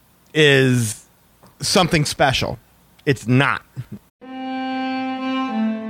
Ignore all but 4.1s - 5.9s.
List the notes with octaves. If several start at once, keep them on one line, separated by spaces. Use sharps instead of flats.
C4
C4
A3